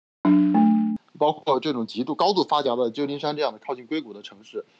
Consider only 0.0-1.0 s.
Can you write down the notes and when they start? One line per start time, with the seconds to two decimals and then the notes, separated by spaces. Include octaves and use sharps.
0.25 F#3 D4
0.54 A3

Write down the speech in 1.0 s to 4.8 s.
包括这种极度高度发达的旧金山这样的靠近硅谷的城市，